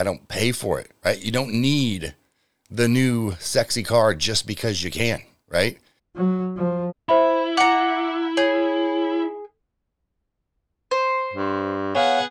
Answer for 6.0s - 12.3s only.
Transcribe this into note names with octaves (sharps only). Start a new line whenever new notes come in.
F#3
F3
E4 C5 E5 B5
F#5 A#5 D6 C#7
G#4 C#5
C5
G2
B3 G#4 C#5 F5 F#5